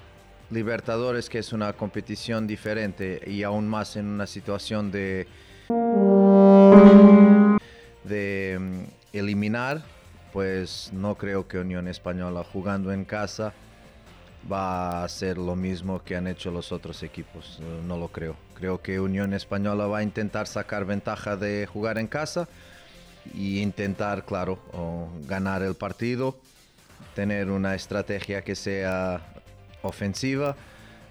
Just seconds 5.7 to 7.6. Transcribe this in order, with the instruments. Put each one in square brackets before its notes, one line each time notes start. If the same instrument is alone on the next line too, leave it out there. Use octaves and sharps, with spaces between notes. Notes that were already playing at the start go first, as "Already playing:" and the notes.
Already playing: [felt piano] A#3
[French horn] G3
[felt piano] G#3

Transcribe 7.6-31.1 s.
de mm, eliminar, pues no creo que Unión Española jugando en casa va a hacer lo mismo que han hecho los otros equipos. No lo creo. Creo que Unión Española va a intentar sacar ventaja de jugar en casa y intentar, claro, ganar el partido, tener una estrategia que sea ofensiva,